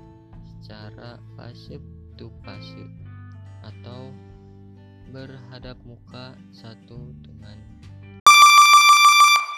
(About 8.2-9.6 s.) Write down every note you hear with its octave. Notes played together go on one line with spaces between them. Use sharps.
D6